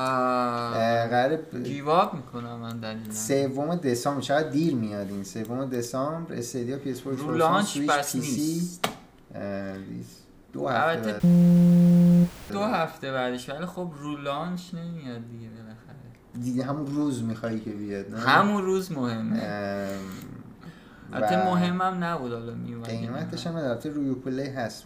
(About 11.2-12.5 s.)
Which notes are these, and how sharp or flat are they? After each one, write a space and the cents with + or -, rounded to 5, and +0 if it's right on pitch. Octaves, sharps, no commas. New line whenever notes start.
F3 -5